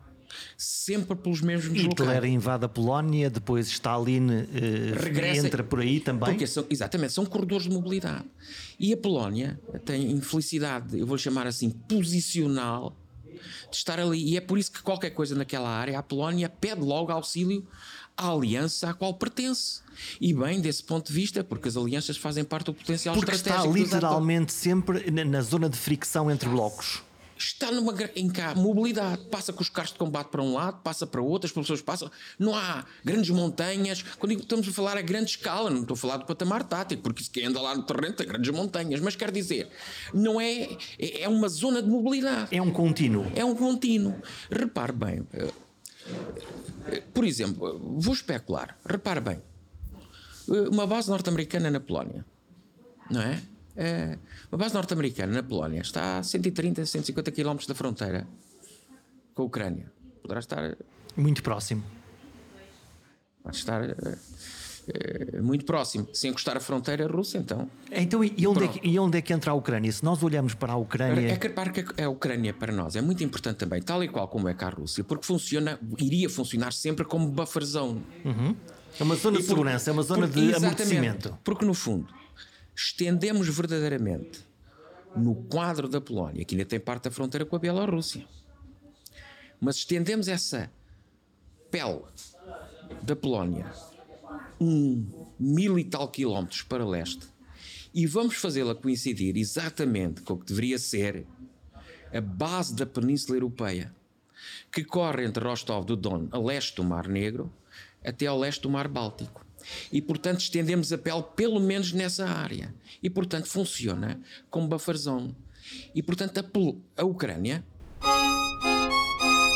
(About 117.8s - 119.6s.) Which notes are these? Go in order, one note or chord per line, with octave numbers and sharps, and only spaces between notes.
C#4 G#4 D#6
C4 F4 G#4 D#6
C#6
C4 F4 G#4 D#6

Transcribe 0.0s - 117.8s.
sempre pelos mesmos Hitler locais. invade a Polónia, depois Stalin eh, Regressa, entra por aí também. Porque são, exatamente, são corredores de mobilidade. E a Polónia tem infelicidade, eu vou chamar assim, posicional, de estar ali. E é por isso que qualquer coisa naquela área, a Polónia pede logo auxílio à aliança à qual pertence. E bem, desse ponto de vista, porque as alianças fazem parte do potencial porque estratégico. Porque está literalmente sempre na zona de fricção entre blocos está numa em cá mobilidade, passa com os carros de combate para um lado, passa para outro, as pessoas passam, não há grandes montanhas. Quando estamos a falar a grande escala, não estou a falar do patamar tático, porque quem anda lá no terreno tem grandes montanhas, mas quer dizer, não é, é, é uma zona de mobilidade. É um contínuo. É um contínuo. Repare bem, eh, por exemplo, vou especular. Repare bem. Uma base norte-americana na Polónia. Não é? É? Uma base norte-americana na Polónia está a 130, 150 km da fronteira com a Ucrânia. Poderá estar. Muito próximo. Pode estar é, muito próximo, sem encostar a fronteira russa, então. Então, e onde, é que, e onde é que entra a Ucrânia? Se nós olhamos para a Ucrânia. É que, que a Ucrânia para nós é muito importante também, tal e qual como é cá a Rússia, porque funciona, iria funcionar sempre como buffer zone. Uhum. É uma zona e de por, segurança, é uma zona por, de amortecimento. Porque no fundo, estendemos verdadeiramente no quadro da Polónia, que ainda tem parte da fronteira com a Bielorrússia, mas estendemos essa pele da Polónia um mil e tal quilómetros para leste e vamos fazê-la coincidir exatamente com o que deveria ser a base da Península Europeia, que corre entre Rostov do Don, a leste do Mar Negro, até ao leste do Mar Báltico. E, portanto, estendemos a pele pelo menos nessa área. E, portanto, funciona como buffer zone. E, portanto, a, a Ucrânia